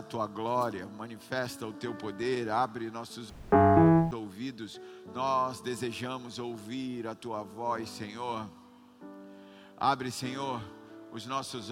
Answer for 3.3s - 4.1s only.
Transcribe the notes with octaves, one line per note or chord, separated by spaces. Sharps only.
G2 G#4
E3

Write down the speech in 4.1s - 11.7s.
ouvidos. Nós desejamos ouvir a tua voz, Senhor. Abre, Senhor, os nossos